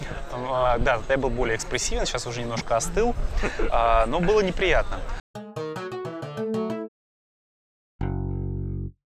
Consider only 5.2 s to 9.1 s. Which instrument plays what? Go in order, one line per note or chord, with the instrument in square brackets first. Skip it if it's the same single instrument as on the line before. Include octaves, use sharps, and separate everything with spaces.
[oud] G#3
D#3
F#3
F#4
E3
D3
A3
F#3
E4
[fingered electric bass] F#1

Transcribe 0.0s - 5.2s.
А, Да, тогда я был более экспрессивен, сейчас уже немножко остыл, А, но было неприятно.